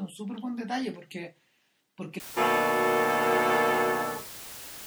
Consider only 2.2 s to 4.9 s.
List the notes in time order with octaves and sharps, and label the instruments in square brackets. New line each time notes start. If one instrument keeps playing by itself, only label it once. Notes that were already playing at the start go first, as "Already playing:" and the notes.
[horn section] B2 D#3 F#3 A#3 D4 A4